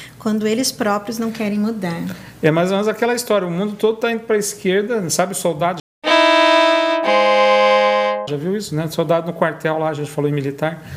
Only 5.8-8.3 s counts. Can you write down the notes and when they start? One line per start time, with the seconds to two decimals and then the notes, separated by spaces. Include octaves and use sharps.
6.05 D#4 E4
7.04 G#3 C5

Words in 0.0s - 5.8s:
quando eles próprios não querem mudar. É mais ou menos aquela história. O mundo todo está indo para a esquerda. Sabe soldado?